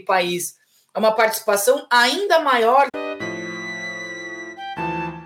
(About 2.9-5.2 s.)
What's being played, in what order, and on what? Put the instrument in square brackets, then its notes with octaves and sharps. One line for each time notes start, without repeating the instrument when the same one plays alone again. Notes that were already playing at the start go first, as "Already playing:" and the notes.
[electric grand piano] D4 G4 B4 [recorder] D#5
[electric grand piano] A2 F3 [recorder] B6
[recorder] G5
[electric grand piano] D2 E3 F3 [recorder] A5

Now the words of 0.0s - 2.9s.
país. É uma participação ainda maior